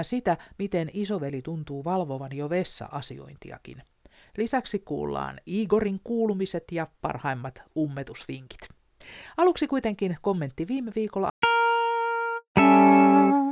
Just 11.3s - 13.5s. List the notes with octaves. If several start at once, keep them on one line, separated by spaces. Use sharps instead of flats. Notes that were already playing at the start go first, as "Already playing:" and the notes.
A#4
G3 C#4 A4 E5